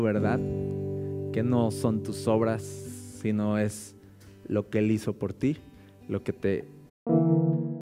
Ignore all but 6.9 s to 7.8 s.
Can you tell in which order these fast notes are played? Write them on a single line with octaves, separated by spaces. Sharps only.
A#3 E3 D3